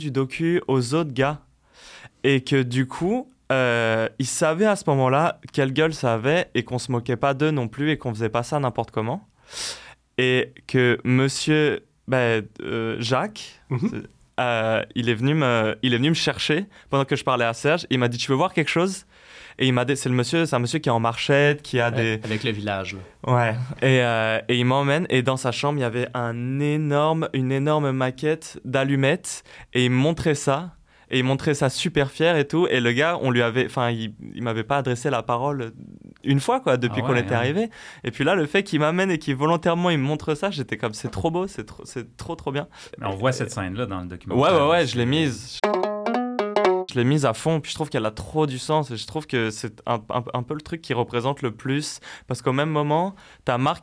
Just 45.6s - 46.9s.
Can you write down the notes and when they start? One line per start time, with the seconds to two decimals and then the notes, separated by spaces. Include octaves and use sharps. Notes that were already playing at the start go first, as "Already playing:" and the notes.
45.64 G#3
45.74 F#3
45.83 G#3
46.06 A#3
46.14 B3
46.39 G#3
46.56 G#3
46.65 F#3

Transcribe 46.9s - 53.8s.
je l'ai mise à fond, puis je trouve qu'elle a trop du sens, et je trouve que c'est un, un- un peu le truc qui représente le plus, parce qu'au même moment, t'as Marc